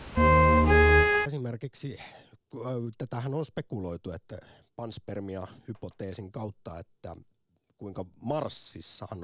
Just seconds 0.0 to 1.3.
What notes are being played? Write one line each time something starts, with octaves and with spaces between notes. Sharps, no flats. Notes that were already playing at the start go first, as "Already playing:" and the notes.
D#2 C5
G#4